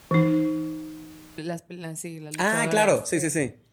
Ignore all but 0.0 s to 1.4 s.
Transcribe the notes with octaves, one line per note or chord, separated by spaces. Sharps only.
E3 D#4